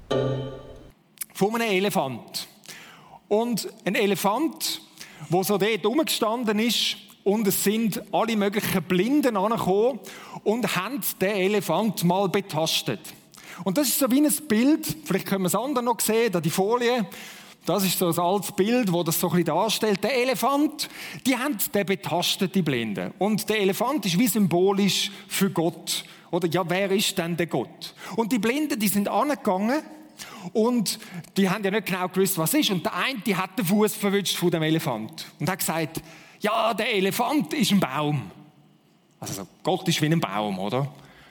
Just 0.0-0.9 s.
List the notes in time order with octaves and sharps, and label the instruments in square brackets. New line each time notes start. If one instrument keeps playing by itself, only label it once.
[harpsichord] C3 D4 A4